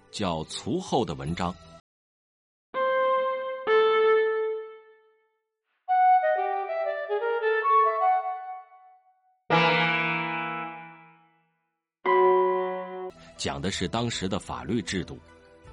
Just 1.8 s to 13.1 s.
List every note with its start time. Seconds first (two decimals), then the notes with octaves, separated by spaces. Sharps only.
2.75 C5
3.67 A4
5.88 F#5
6.22 D#5
6.37 G4
6.68 E5
6.85 D5
7.09 G#4
7.20 A#4
7.41 A4
7.63 C#6
7.85 E5
8.00 F#5
9.50 E3 A#3
12.05 F#3 F#4 B5 C6 B6